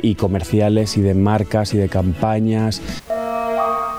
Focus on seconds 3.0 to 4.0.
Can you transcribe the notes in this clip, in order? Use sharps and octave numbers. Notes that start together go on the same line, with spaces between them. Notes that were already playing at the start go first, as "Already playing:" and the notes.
A#3 E5
G5 C#6 D#6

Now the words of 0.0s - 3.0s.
Y, comerciales y de marcas y de campañas,